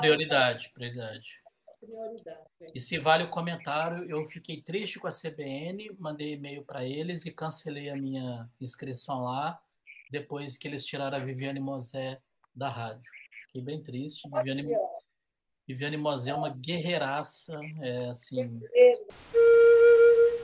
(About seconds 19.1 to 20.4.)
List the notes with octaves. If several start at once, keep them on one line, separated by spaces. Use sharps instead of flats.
A#4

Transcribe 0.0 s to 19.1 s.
Prioridade, prioridade. Prioridade. É. E se vale o comentário, eu fiquei triste com a CBN, mandei e-mail para eles e cancelei a minha inscrição lá, depois que eles tiraram a Viviane Mosé da rádio. Fiquei bem triste. Viviane, Viviane Mosé é uma guerreiraça, é assim.